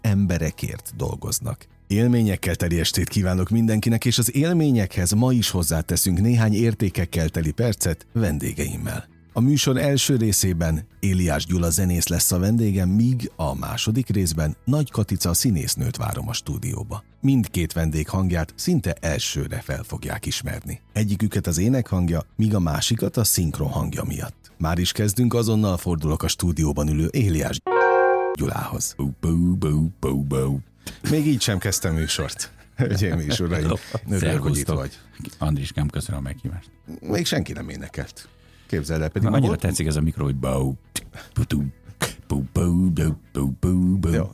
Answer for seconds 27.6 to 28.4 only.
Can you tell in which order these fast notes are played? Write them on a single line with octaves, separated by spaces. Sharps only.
F#4 A#4 C5 G5